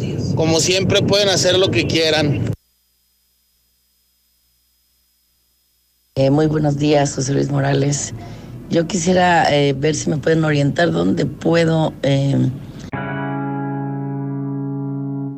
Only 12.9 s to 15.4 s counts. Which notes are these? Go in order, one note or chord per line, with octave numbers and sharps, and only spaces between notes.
C#3 G3 C#4 E4 F#5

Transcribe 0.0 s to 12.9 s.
como siempre, pueden hacer lo que quieran. Eh, muy buenos días, José Luis Morales. Yo quisiera eh, ver si me pueden orientar dónde puedo eh,